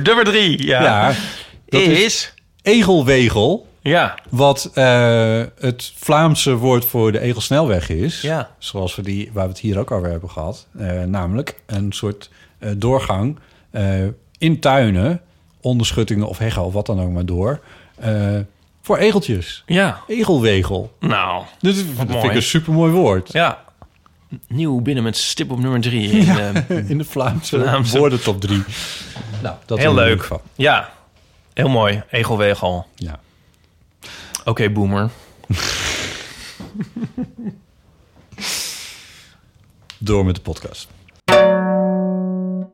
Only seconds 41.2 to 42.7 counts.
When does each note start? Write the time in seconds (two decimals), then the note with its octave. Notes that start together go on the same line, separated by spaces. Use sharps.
41.28 F#3 D5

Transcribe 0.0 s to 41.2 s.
Nummer drie, ja. Ja, dat is... Egelwegel. Ja. Wat eh, het Vlaamse woord voor de Egelsnelweg is. Ja. Zoals we die, waar we het hier ook over hebben gehad. Eh, namelijk een soort eh, doorgang in tuinen, onderschuttingen of heggen of wat dan ook maar door. Voor egeltjes. Ja. Egelwegel. Nou, Dit is, dat vind ik een supermooi woord. Ja. Nieuw binnen met stip op nummer drie. In, de, in de Vlaamse, Vlaamse- woordentop drie. Nou, dat Heel in ieder leuk. geval. Ja. Heel mooi. Egelwegel. Ja. Oké, boomer. Door met de podcast.